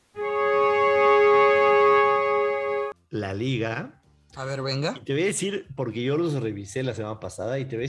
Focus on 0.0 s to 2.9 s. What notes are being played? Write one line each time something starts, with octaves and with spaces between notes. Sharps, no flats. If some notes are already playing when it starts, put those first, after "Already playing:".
G#4 C#5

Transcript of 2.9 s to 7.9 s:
la liga. A ver, venga. te voy a decir, porque yo los revisé la semana pasada, y te voy a